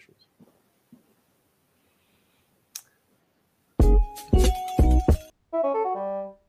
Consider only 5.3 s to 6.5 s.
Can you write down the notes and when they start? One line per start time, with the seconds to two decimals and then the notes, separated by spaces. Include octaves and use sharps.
5.53 E4
5.64 C#4
5.74 A4
5.85 F#4
5.95 G3